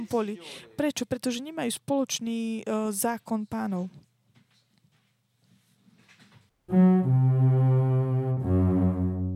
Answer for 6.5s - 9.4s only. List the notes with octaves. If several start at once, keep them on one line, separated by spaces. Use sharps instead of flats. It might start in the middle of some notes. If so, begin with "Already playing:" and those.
F#3
C3
F#2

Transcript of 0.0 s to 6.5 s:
poli. Prečo? Pretože nemajú spoločný uh, zákon pánov.